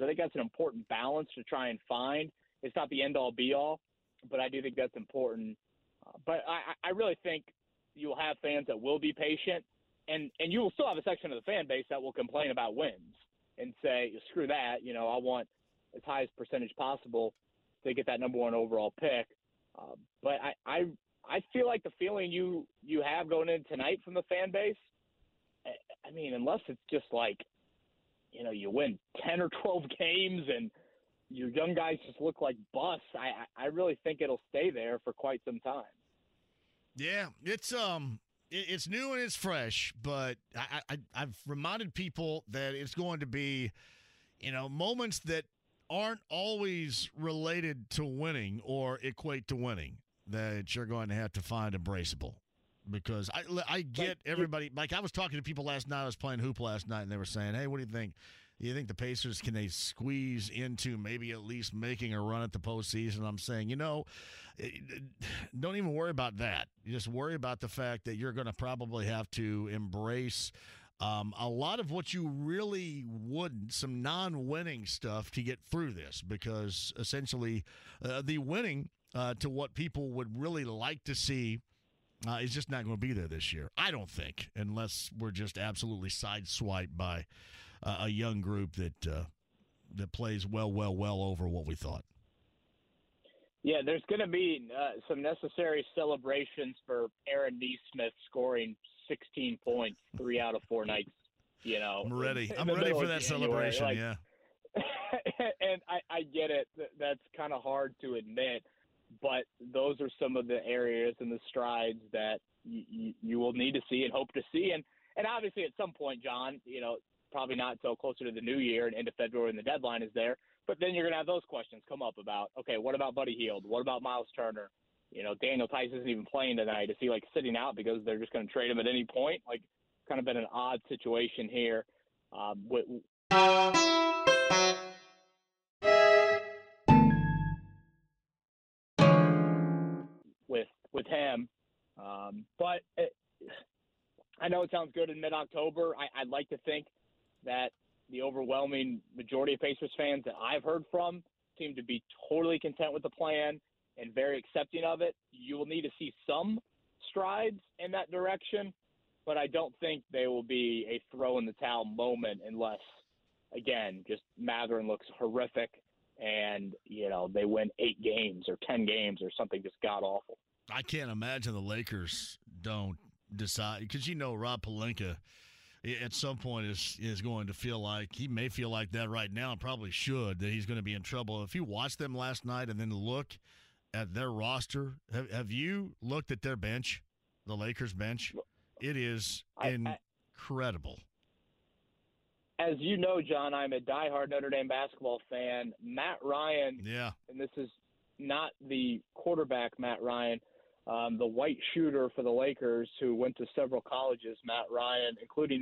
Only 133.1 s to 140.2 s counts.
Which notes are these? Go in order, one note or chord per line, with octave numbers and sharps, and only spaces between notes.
F#3
E4
C5
F#3
G#4 D#5 E5
G1 D3 E3 A3 B3 A#4 A5
G#6
D3 E3 F3 G#3 C#4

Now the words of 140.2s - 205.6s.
with with him. Um, but it, I know it sounds good in mid October. I'd like to think that the overwhelming majority of Pacers fans that I've heard from seem to be totally content with the plan and very accepting of it. You will need to see some strides in that direction, but I don't think they will be a throw in the towel moment unless, again, just Mathurin looks horrific and, you know, they win eight games or 10 games or something just god awful. I can't imagine the Lakers don't decide because you know Rob Pelinka at some point is is going to feel like he may feel like that right now and probably should that he's going to be in trouble. If you watch them last night and then look at their roster, have, have you looked at their bench, the Lakers bench? It is I, incredible. I, as you know, John, I'm a diehard Notre Dame basketball fan. Matt Ryan, yeah, and this is not the quarterback Matt Ryan um, the white shooter for the Lakers who went to several colleges, Matt Ryan, including